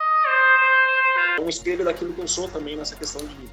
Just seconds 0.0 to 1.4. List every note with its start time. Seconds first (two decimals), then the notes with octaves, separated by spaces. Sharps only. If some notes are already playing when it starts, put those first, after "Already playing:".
Already playing: D#5
0.27 C5
0.57 C5
0.87 C5
1.01 C5
1.17 F4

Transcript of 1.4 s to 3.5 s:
um espelho daquilo que eu sou também nessa questão de